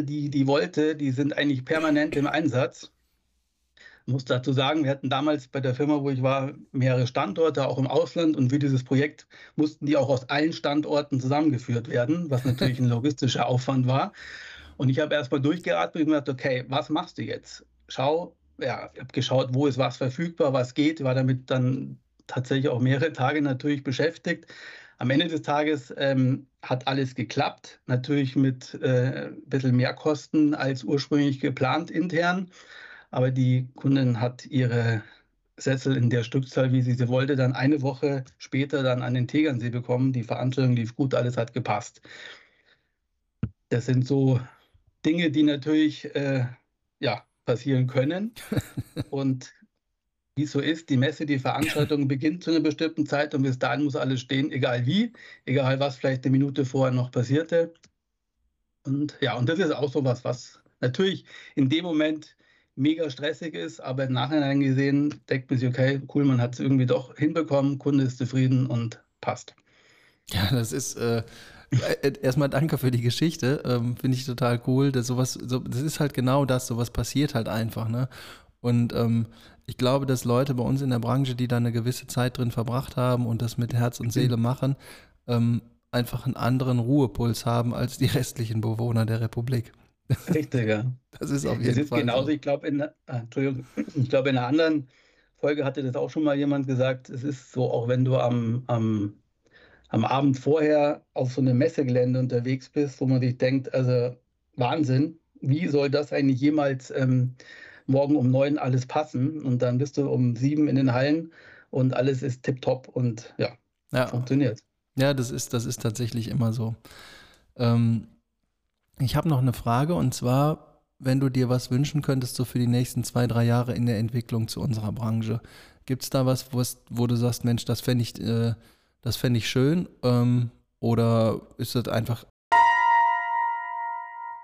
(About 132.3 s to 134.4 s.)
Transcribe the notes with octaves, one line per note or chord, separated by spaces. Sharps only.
F5 A#5 B5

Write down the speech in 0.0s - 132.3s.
die die wollte, die sind eigentlich permanent im Einsatz. Ich muss dazu sagen, wir hatten damals bei der Firma, wo ich war, mehrere Standorte, auch im Ausland. Und für dieses Projekt mussten die auch aus allen Standorten zusammengeführt werden, was natürlich ein logistischer Aufwand war. Und ich habe erstmal durchgeatmet und gesagt, okay, was machst du jetzt? Schau, ja, ich habe geschaut, wo ist was verfügbar, was geht, war damit dann tatsächlich auch mehrere Tage natürlich beschäftigt. Am Ende des Tages ähm, hat alles geklappt, natürlich mit äh, ein bisschen mehr Kosten als ursprünglich geplant intern. Aber die Kundin hat ihre Sessel in der Stückzahl, wie sie sie wollte, dann eine Woche später dann an den Tegernsee bekommen. Die Veranstaltung lief gut, alles hat gepasst. Das sind so Dinge, die natürlich äh, ja, passieren können. und wie es so ist, die Messe, die Veranstaltung beginnt zu einer bestimmten Zeit und bis dahin muss alles stehen, egal wie, egal was vielleicht eine Minute vorher noch passierte. Und ja, und das ist auch so was, was natürlich in dem Moment mega stressig ist, aber im Nachhinein gesehen denkt man sich, okay, cool, man hat es irgendwie doch hinbekommen, Kunde ist zufrieden und passt. Ja, das ist äh, äh, erstmal danke für die Geschichte. Ähm, Finde ich total cool. Dass sowas, so, das ist halt genau das, sowas passiert halt einfach, ne? Und ähm, ich glaube, dass Leute bei uns in der Branche, die da eine gewisse Zeit drin verbracht haben und das mit Herz und Seele machen, ähm, einfach einen anderen Ruhepuls haben als die restlichen Bewohner der Republik. Richtig, ja. Das ist auf jeden das ist Fall. genauso, so. ich glaube, in, ah, Entschuldigung, ich glaube, in einer anderen Folge hatte das auch schon mal jemand gesagt. Es ist so, auch wenn du am, am, am Abend vorher auf so einem Messegelände unterwegs bist, wo man sich denkt, also Wahnsinn, wie soll das eigentlich jemals ähm, morgen um neun alles passen? Und dann bist du um sieben in den Hallen und alles ist tipptopp und ja, Ja, funktioniert. ja das, ist, das ist tatsächlich immer so. Ähm, ich habe noch eine Frage und zwar, wenn du dir was wünschen könntest, so für die nächsten zwei, drei Jahre in der Entwicklung zu unserer Branche, gibt es da was, wo, du sagst, Mensch, das fände ich, äh, fänd ich schön? Ähm, oder ist das einfach